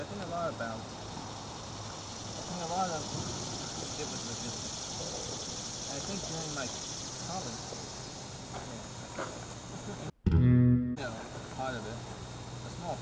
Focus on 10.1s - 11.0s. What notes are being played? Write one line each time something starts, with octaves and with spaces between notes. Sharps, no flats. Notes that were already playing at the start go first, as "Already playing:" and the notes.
F#2
E2
B2